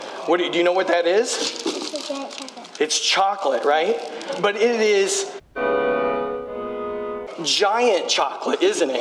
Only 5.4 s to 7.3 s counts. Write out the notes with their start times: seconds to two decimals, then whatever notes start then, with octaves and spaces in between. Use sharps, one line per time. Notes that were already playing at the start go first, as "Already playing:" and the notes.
5.55 D#2 C#3 E3 G#3 B3
6.45 A#2 G#3 B3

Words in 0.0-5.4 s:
What do you, do you know what that is? It's chocolate, right? But it is